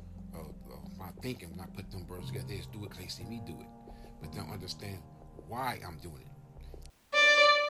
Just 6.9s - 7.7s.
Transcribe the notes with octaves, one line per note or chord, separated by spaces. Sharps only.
D5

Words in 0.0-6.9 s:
of, of, my thinking when I put them birds together. Just do it because they see me do it, but don't understand why I'm doing it.